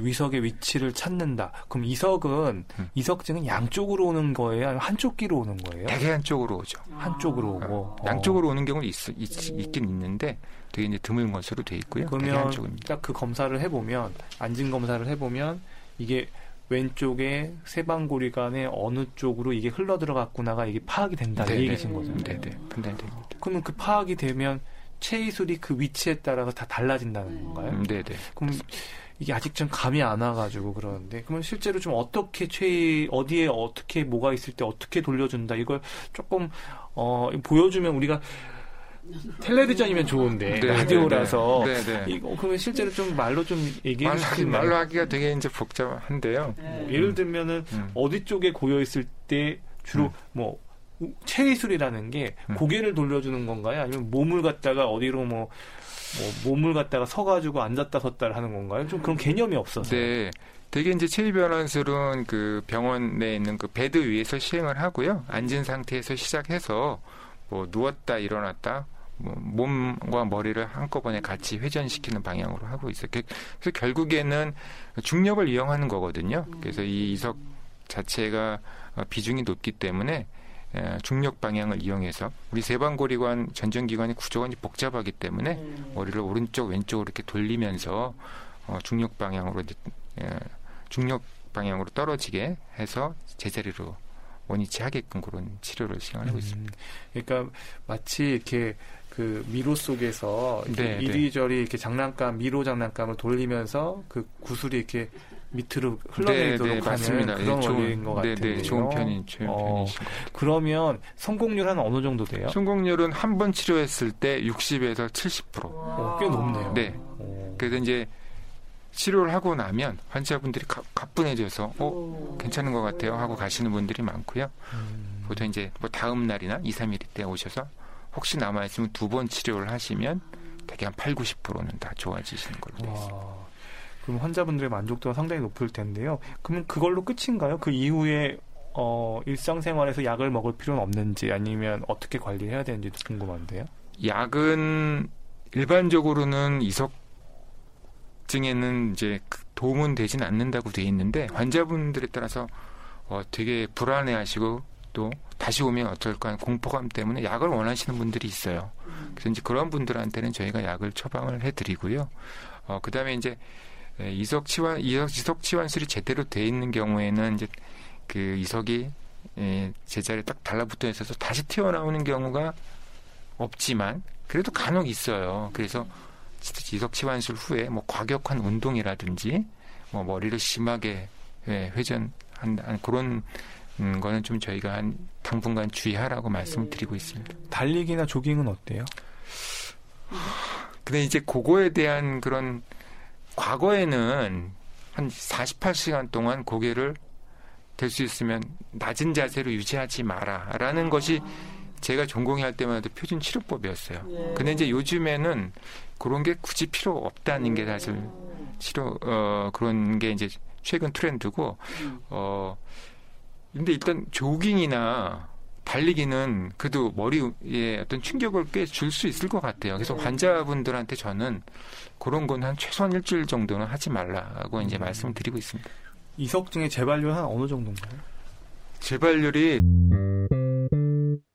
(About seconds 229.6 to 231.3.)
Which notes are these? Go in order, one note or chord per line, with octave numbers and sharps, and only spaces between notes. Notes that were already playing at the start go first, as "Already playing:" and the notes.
Already playing: F2
G2
C3
D3